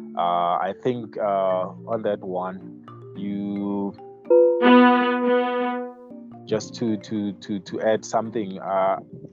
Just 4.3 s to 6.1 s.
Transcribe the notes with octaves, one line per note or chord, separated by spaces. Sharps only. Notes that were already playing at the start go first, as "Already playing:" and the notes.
Already playing: F4 B4 A#5
B3
B3